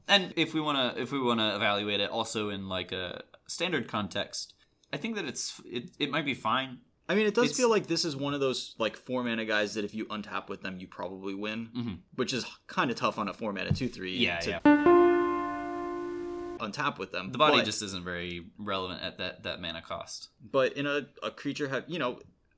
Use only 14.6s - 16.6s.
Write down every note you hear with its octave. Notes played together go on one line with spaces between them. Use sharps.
D4
F4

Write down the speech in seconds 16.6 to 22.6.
untap with them. The body But- just isn't very relevant at that that mana cost. but in a, a creature have you know